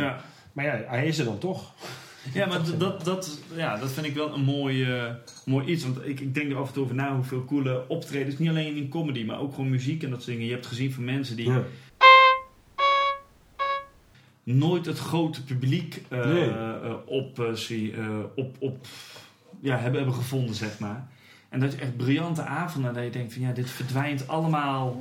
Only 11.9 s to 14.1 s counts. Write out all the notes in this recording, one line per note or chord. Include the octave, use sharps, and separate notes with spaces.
C5
C#5
C#5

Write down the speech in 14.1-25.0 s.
nooit het grote publiek eh, Nee. eh, op, eh, op, op, ja, hebben, hebben gevonden, zeg maar. En dat je echt briljante avonden dat je denkt van ja, dit verdwijnt allemaal.